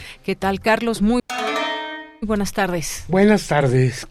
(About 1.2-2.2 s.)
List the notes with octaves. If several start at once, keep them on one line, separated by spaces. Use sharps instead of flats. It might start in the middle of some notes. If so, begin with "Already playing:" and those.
B3
A3
D4
D#4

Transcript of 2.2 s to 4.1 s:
buenas tardes. Buenas tardes,